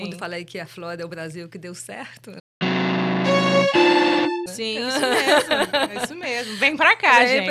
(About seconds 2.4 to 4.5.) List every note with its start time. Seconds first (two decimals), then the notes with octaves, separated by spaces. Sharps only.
2.62 C3 F#3
3.25 C#5
3.75 D4 D#4 F4 C5 A5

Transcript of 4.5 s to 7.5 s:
Sim, isso mesmo. Isso mesmo. Vem pra cá, vem gente.